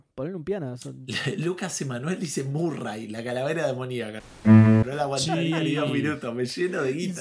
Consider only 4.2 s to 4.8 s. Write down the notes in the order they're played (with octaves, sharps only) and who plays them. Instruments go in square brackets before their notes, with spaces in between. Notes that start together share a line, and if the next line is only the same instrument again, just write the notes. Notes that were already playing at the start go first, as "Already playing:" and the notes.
[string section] A2